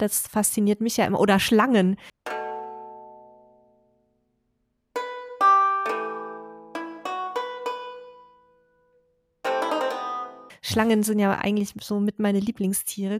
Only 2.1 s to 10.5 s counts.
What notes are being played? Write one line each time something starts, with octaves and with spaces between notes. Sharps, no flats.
B2 A3
B4
G4
E3 A3
E4
F#4
B4
B4
C3 E3 A3 C4
E4
D#4
C4
B3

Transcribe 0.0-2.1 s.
Das fasziniert mich ja immer. Oder Schlangen.